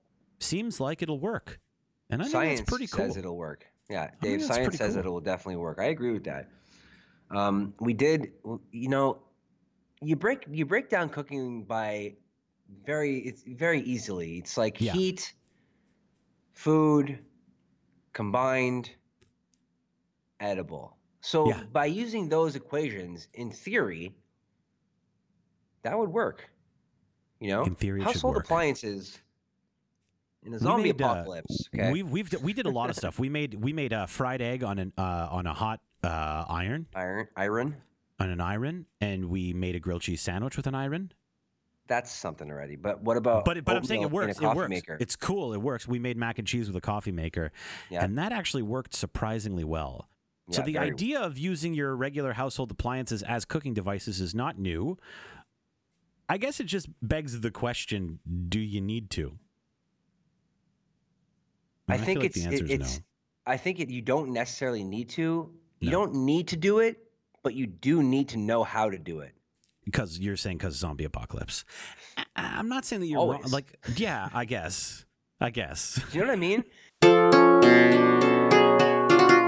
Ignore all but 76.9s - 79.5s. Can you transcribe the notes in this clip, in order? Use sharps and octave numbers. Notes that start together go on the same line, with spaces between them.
F3 A4
C#4
B2
D4
C#4 A4
F#3 G#4
F#3 F#4
D4 F4
F#4
F4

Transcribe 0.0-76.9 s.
seems like it'll work. And I think science pretty cool. says it'll work. Yeah, Dave. Science says cool. it will definitely work. I agree with that. Um, we did, you know, you break you break down cooking by very it's very easily. It's like Yeah. heat, food, combined, edible. So Yeah. by using those equations, in theory, that would work. You know, In theory, household appliances in a zombie made, uh, apocalypse. okay, We've we've we did a lot of stuff. We made we made a fried egg on an uh, on a hot uh, iron iron, iron. on an iron, and we made a grilled cheese sandwich with an iron. That's something already. But what about? But but I'm saying it works. It works. Maker? It's cool. It works. We made mac and cheese with a coffee maker, Yeah. and that actually worked surprisingly well. so the very- idea of using your regular household appliances as cooking devices is not new. I guess it just begs the question: Do you need to? I And think like it's it, it's. no. I think it, you don't necessarily need to. You No. don't need to do it, but you do need to know how to do it. Because you're saying because zombie apocalypse. I, I'm not saying that you're wrong. Like, yeah, I guess. I guess. Do you know what I mean?